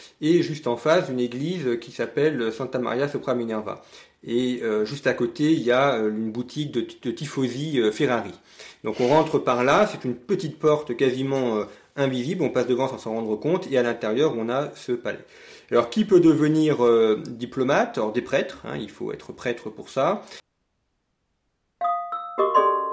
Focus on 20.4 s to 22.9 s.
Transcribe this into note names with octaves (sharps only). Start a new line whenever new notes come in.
F5 D#6
E6
F#4 G4 A#4 D#5 C#6 D6
C#4 G#4 A4 D5 D#5 C6